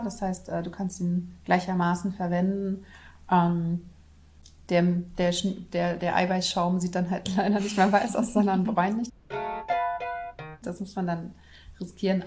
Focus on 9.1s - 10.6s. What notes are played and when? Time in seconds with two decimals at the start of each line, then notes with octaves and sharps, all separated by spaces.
9.30 F#3 G#3 A3 F5
9.68 B4 D5 F5 A5
10.00 B4 F5
10.39 D#3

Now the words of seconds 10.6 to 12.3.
Das muss man dann riskieren.